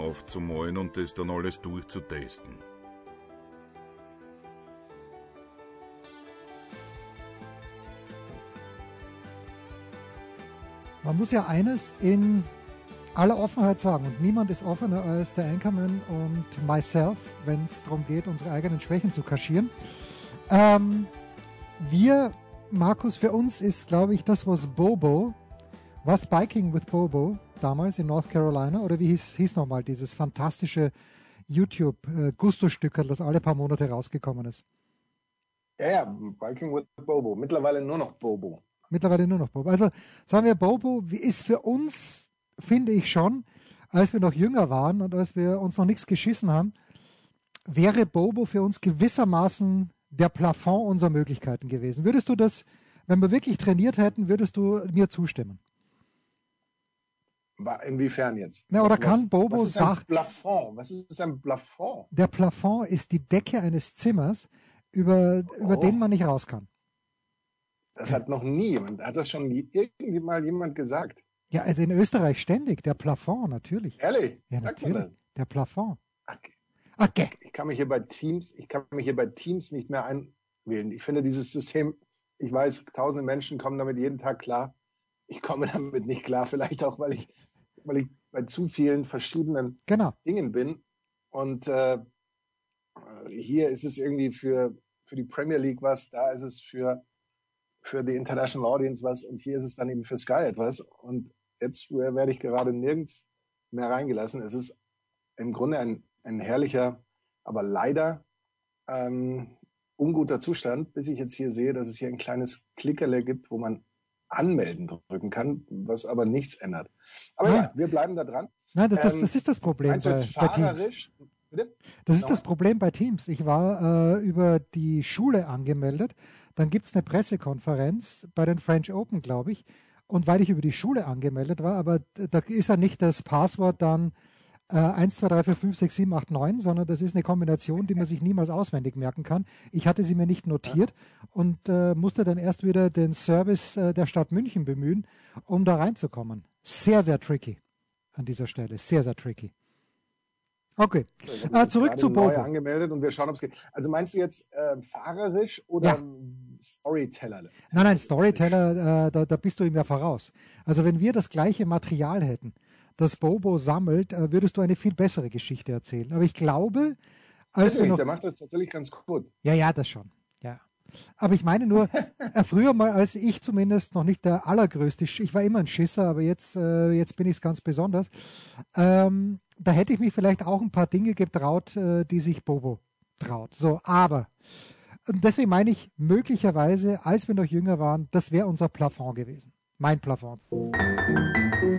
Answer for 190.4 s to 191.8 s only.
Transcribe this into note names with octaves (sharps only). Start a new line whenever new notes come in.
A#2 F3 A#3
A#6
G2 A6
A6
D#3 F#3 A3
G6
A2 B6
A#6
F#3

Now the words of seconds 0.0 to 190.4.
aufzumalen und das dann alles durchzutesten. Man muss ja eines in aller Offenheit sagen, und niemand ist offener als der Anchorman und myself, wenn es darum geht, unsere eigenen Schwächen zu kaschieren. Ähm, wir, Markus, für uns ist, glaube ich, das, was Bobo, was Biking with Bobo damals in North Carolina, oder wie hieß, hieß nochmal dieses fantastische YouTube-Gusto-Stückerl, das alle paar Monate rausgekommen ist. Ja, ja, Biking with Bobo. Mittlerweile nur noch Bobo. Mittlerweile nur noch Bobo. Also sagen wir, Bobo ist für uns, finde ich schon, als wir noch jünger waren und als wir uns noch nichts geschissen haben, wäre Bobo für uns gewissermaßen der Plafond unserer Möglichkeiten gewesen. Würdest du das, wenn wir wirklich trainiert hätten, würdest du mir zustimmen? Inwiefern jetzt? Na, oder was, kann Bobo was sagen? Plafond. Was ist ein Plafond? Der Plafond ist die Decke eines Zimmers, über, oh. über den man nicht raus kann. Das hat noch nie jemand, hat das schon irgendwie mal jemand gesagt? Ja, also in Österreich ständig, der Plafond, natürlich. Ehrlich? Ja, natürlich. Der Plafond. Okay. okay. Ich kann mich hier bei Teams, ich kann mich hier bei Teams nicht mehr einwählen. Ich finde dieses System, ich weiß, tausende Menschen kommen damit jeden Tag klar. Ich komme damit nicht klar, vielleicht auch, weil ich, weil ich bei zu vielen verschiedenen genau. Dingen bin. Und äh, hier ist es irgendwie für, für die Premier League was, da ist es für für die International Audience was und hier ist es dann eben für Sky etwas. Und jetzt werde ich gerade nirgends mehr reingelassen. Es ist im Grunde ein, ein herrlicher, aber leider ähm, unguter Zustand, bis ich jetzt hier sehe, dass es hier ein kleines Klickerle gibt, wo man anmelden drücken kann, was aber nichts ändert. Aber Nein. ja, wir bleiben da dran. Nein, das, das, ähm, das ist das Problem bei, bei Teams. Bitte? Das ist no. das Problem bei Teams. Ich war äh, über die Schule angemeldet dann gibt es eine Pressekonferenz bei den French Open, glaube ich. Und weil ich über die Schule angemeldet war, aber da ist ja nicht das Passwort dann äh, 1, 2, 3, 4, 5, 6, 7, 8, 9, sondern das ist eine Kombination, die man sich niemals auswendig merken kann. Ich hatte sie mir nicht notiert und äh, musste dann erst wieder den Service äh, der Stadt München bemühen, um da reinzukommen. Sehr, sehr tricky an dieser Stelle. Sehr, sehr tricky. Okay. äh, zurück zu Bobo. angemeldet und wir schauen, ob es geht. Also meinst du jetzt äh, fahrerisch oder ja. Storyteller. Nein, nein, Storyteller, äh, da, da bist du ihm ja voraus. Also wenn wir das gleiche Material hätten, das Bobo sammelt, äh, würdest du eine viel bessere Geschichte erzählen. Aber ich glaube, als wir noch, der macht das tatsächlich ganz gut. Ja, ja, das schon. Ja. Aber ich meine nur, äh, früher mal, als ich zumindest noch nicht der allergrößte, ich war immer ein Schisser, aber jetzt, äh, jetzt bin ich es ganz besonders. Ähm, da hätte ich mich vielleicht auch ein paar Dinge getraut, äh, die sich Bobo traut. So, aber und deswegen meine ich, möglicherweise, als wir noch jünger waren, das wäre unser Plafond gewesen. Mein Plafond